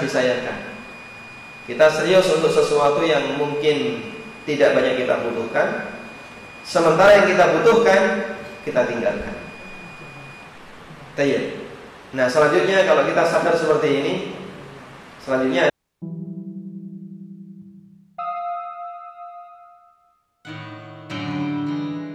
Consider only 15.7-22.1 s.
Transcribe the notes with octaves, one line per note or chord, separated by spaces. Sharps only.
E3 F#3 G3 E4
F5 D#6 E6
A2 D#3 F#5
F#2 A2 D3 D4 G5 B5
G3
E3 G#3